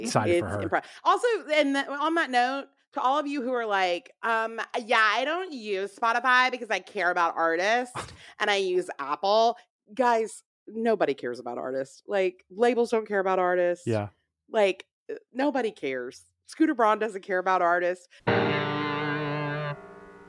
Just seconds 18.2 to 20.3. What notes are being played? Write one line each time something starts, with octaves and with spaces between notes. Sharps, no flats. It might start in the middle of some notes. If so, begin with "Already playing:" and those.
A#1 D#2 G#2 G3 A#4
D3